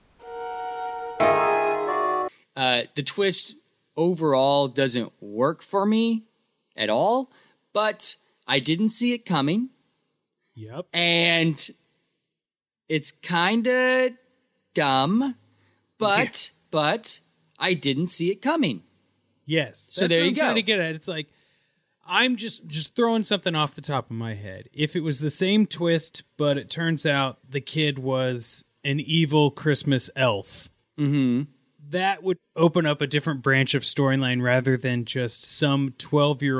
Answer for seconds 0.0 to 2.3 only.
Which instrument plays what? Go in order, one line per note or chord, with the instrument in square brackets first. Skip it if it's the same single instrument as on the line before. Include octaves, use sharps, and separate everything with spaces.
[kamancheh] A#4 F#5
[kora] D#3 D#4 [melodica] F4 G#5 [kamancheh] G#4 [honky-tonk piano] E5
[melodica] F#4 D5